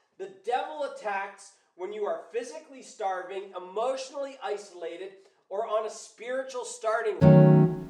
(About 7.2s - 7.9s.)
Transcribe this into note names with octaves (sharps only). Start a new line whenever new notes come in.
D#3 F#3 A3 C#4